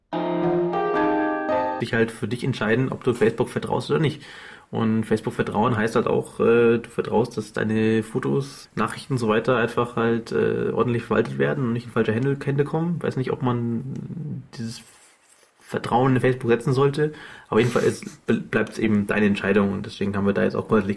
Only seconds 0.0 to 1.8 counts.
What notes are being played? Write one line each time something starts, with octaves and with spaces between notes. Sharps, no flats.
F3 D#4 E5 G#5
E3 F4 F#5
G4 G#4 A#4 F5
C4 D#4 D#5 A5 D6 G6 G#6
C4 C5 D#5 A5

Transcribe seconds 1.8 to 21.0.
dich halt für dich entscheiden, ob du Facebook vertraust oder nicht. Und Facebook vertrauen heißt halt auch, äh, du vertraust, dass deine Fotos, Nachrichten und so weiter einfach halt äh, ordentlich verwaltet werden und nicht in falsche Hände, kommen. Weiß nicht, ob man dieses Vertrauen in Facebook setzen sollte. Aber jedenfalls bleibt es eben deine Entscheidung und deswegen haben wir da jetzt auch grundsätzlich